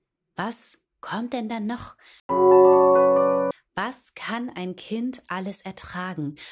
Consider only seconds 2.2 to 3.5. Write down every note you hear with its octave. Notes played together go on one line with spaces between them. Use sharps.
F#2 C#3 F#3 B5
A5
D5
C#5
B4
D5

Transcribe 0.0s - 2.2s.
was kommt denn dann noch?